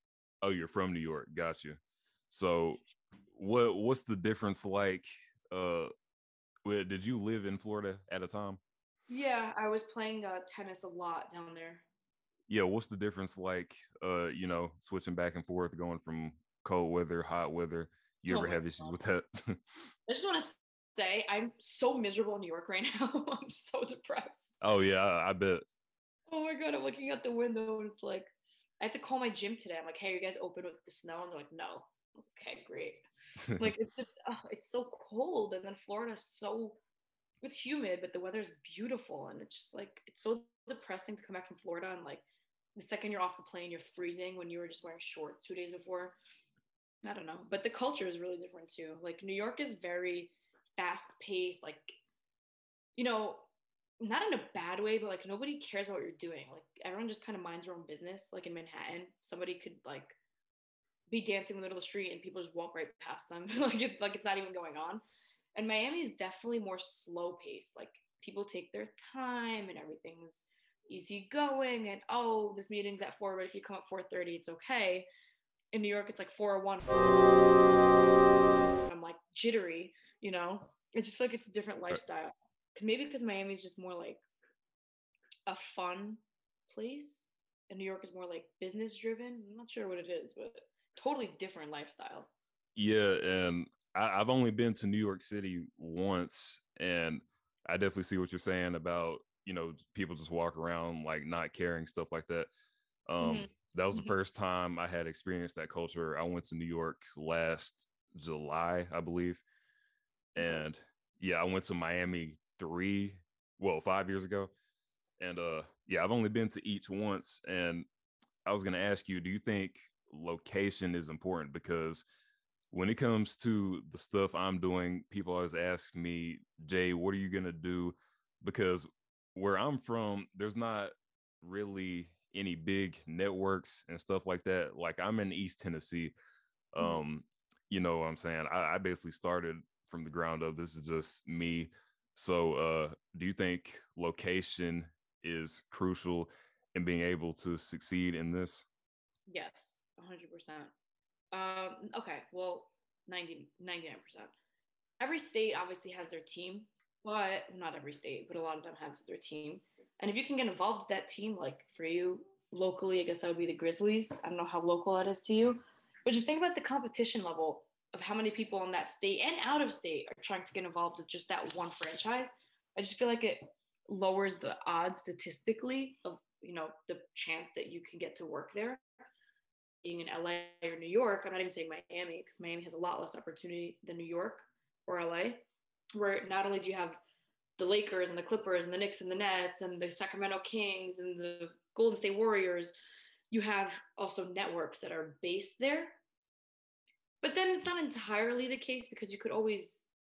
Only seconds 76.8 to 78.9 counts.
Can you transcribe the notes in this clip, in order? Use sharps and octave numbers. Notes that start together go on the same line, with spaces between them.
F#2 B2 G4 C5 D#5